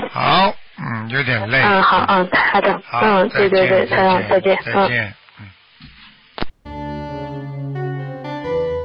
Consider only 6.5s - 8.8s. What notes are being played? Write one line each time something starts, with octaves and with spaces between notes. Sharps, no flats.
D2 D4
C#3
F#4
C4
D4
E2 B4